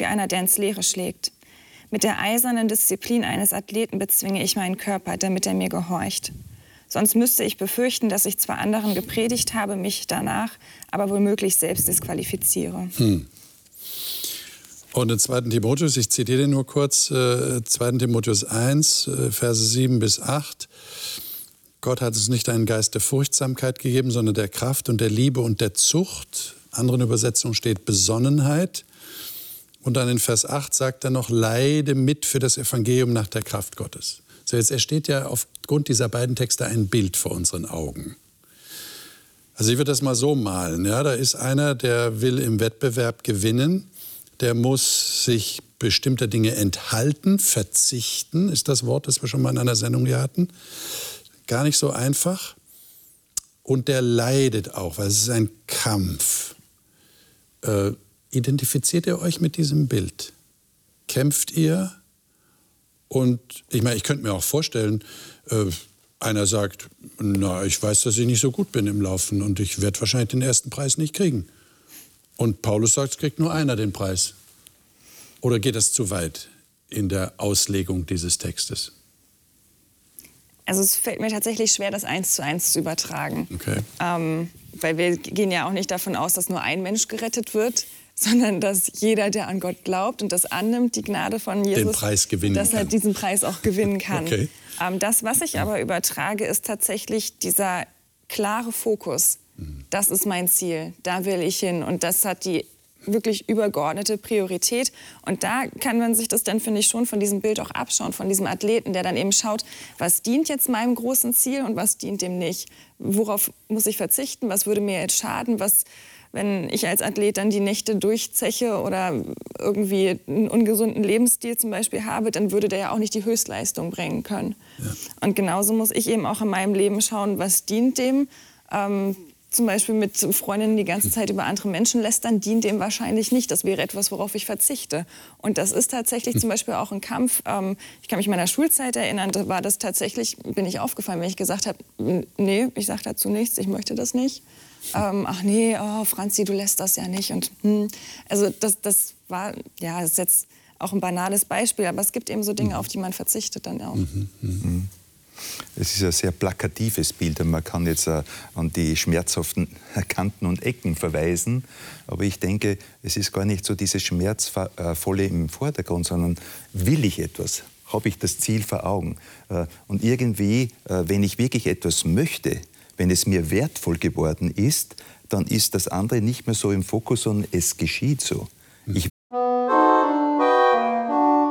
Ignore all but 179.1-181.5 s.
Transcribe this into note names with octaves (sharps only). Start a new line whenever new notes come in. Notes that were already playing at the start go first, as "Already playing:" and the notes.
B3
D#4 F#4 A4 C5
D4
F#4 B4 D#5 G5
A#3
D4 F#4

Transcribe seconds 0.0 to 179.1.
wie einer, der ins Leere schlägt. Mit der eisernen Disziplin eines Athleten bezwinge ich meinen Körper, damit er mir gehorcht. Sonst müsste ich befürchten, dass ich zwar anderen gepredigt habe, mich danach aber womöglich selbst disqualifiziere. Hm. Und in 2. Timotheus, ich zitiere den nur kurz, äh, 2. Timotheus 1, äh, Verse 7 bis 8. Gott hat uns nicht einen Geist der Furchtsamkeit gegeben, sondern der Kraft und der Liebe und der Zucht. Anderen Übersetzungen steht Besonnenheit. Und dann in Vers 8 sagt er noch, leide mit für das Evangelium nach der Kraft Gottes. So jetzt entsteht ja aufgrund dieser beiden Texte ein Bild vor unseren Augen. Also ich würde das mal so malen. Ja, da ist einer, der will im Wettbewerb gewinnen, der muss sich bestimmter Dinge enthalten, verzichten, ist das Wort, das wir schon mal in einer Sendung hier hatten. Gar nicht so einfach. Und der leidet auch, weil es ist ein Kampf. Äh, identifiziert ihr euch mit diesem Bild? Kämpft ihr? Und ich meine, ich könnte mir auch vorstellen, äh, einer sagt, na, ich weiß, dass ich nicht so gut bin im Laufen und ich werde wahrscheinlich den ersten Preis nicht kriegen. Und Paulus sagt, es kriegt nur einer den Preis. Oder geht das zu weit in der Auslegung dieses Textes? Also es fällt mir tatsächlich schwer, das eins zu eins zu übertragen. Okay. Ähm, weil wir gehen ja auch nicht davon aus, dass nur ein Mensch gerettet wird, sondern dass jeder, der an Gott glaubt und das annimmt, die Gnade von Jesus, dass er kann. diesen Preis auch gewinnen kann. Okay. Ähm, das, was ich aber übertrage, ist tatsächlich dieser klare Fokus. Mhm. Das ist mein Ziel, da will ich hin. Und das hat die wirklich übergeordnete Priorität. Und da kann man sich das dann, finde ich, schon von diesem Bild auch abschauen, von diesem Athleten, der dann eben schaut, was dient jetzt meinem großen Ziel und was dient dem nicht. Worauf muss ich verzichten? Was würde mir jetzt schaden? Was, wenn ich als Athlet dann die Nächte durchzeche oder irgendwie einen ungesunden Lebensstil zum Beispiel habe, dann würde der ja auch nicht die Höchstleistung bringen können. Und genauso muss ich eben auch in meinem Leben schauen, was dient dem. Ähm, zum Beispiel mit Freundinnen die ganze Zeit über andere Menschen lästern, dient dem wahrscheinlich nicht. Das wäre etwas, worauf ich verzichte. Und das ist tatsächlich zum Beispiel auch ein Kampf. Ähm, ich kann mich meiner Schulzeit erinnern, da war das tatsächlich, bin ich aufgefallen, wenn ich gesagt habe, nee, ich sage dazu nichts, ich möchte das nicht. Ähm, ach nee, oh, Franzi, du lässt das ja nicht. Und hm, also das, das war, ja, ist jetzt auch ein banales Beispiel, aber es gibt eben so Dinge, auf die man verzichtet dann auch. Es ist ein sehr plakatives Bild und man kann jetzt äh, an die schmerzhaften Kanten und Ecken verweisen. Aber ich denke, es ist gar nicht so dieses Schmerzvolle im Vordergrund, sondern will ich etwas? Habe ich das Ziel vor Augen? Äh, Und irgendwie, äh, wenn ich wirklich etwas möchte, wenn es mir wertvoll geworden ist, dann ist das andere nicht mehr so im Fokus, sondern es geschieht so. Ich